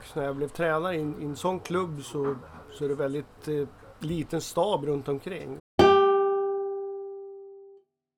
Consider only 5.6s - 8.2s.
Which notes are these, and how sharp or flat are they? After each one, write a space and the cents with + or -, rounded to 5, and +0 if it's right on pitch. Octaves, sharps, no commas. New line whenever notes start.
G4 +10 G5 -30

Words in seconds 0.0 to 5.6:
när jag blev tränare i en, i en sån klubb så, så är det väldigt eh, liten stab runt omkring.